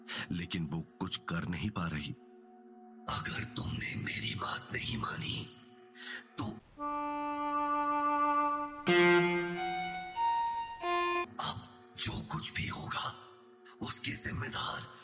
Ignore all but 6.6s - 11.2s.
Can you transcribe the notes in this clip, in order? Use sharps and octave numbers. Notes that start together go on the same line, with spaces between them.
D4
F3
F#5
A#5
F4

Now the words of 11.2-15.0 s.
अब जो कुछ भी होगा, उसके जिम्मेदार